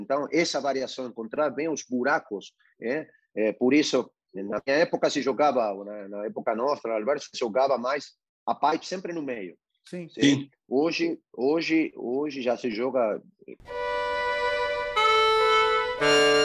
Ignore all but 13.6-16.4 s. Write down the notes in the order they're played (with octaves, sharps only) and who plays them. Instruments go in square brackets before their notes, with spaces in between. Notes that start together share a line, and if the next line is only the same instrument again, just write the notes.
[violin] B4 D5
[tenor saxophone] A4
[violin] B4
[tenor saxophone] D3 [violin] D#5 F6